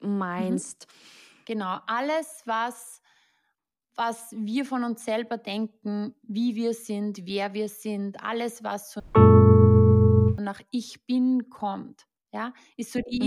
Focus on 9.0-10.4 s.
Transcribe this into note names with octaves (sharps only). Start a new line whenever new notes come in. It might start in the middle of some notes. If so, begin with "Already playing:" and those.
F#2 A#2 G#3 A4 C#6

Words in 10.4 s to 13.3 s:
nach Ich bin kommt, ja, ist so die mhm.